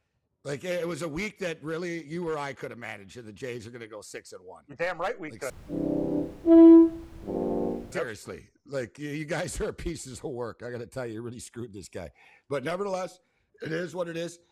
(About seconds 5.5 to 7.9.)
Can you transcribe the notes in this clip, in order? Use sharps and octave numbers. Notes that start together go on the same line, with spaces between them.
E2 C3 E3 G3 D4
D4
E4
G2 F3 A#3